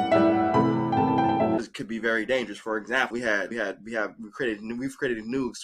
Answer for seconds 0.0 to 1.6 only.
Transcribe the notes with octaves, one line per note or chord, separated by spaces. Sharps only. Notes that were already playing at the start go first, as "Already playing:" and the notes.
Already playing: G3 F#5
A2 G3 E5
C3 E3 A3 B5
G5
C3 E3 A3 A5
A5
G5
A5
G5
A2 F#3 A3 E5